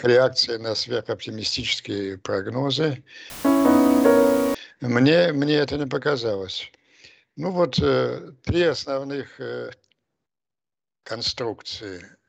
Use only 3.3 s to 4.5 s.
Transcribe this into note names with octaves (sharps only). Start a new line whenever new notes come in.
C#4 E4
B3 D#4
A#4 C#5